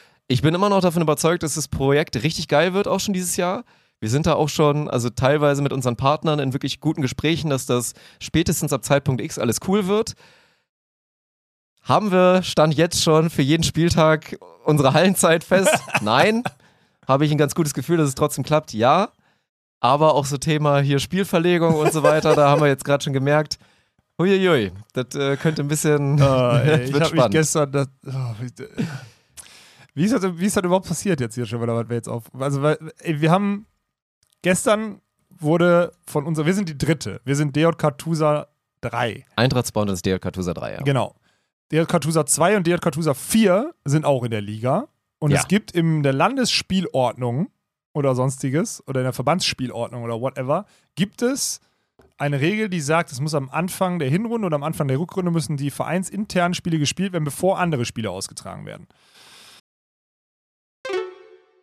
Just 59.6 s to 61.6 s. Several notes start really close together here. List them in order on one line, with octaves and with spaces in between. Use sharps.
C5 G4 F#4 A4